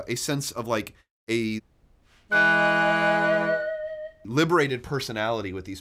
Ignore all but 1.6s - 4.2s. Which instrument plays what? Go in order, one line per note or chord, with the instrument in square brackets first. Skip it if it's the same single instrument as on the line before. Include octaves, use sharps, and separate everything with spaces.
[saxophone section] E3 G#3 [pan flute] D#5 [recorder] F#6